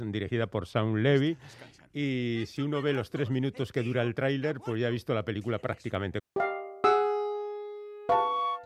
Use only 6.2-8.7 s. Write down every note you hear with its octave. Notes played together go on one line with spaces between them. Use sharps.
G4 D#5 F5
G#4 F#5 D#6 E6
B4 F5 A5 C#6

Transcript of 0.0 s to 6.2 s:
dirigida por Sam Levy. Y si uno ve los tres minutos que dura el tráiler, pues ya ha visto la película prácticamente